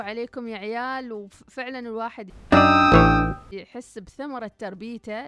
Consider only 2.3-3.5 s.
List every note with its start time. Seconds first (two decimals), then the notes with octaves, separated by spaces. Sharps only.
2.52 F#2 D4 D#4 D5 G5 D#6 E6
2.92 A1 E3 C#5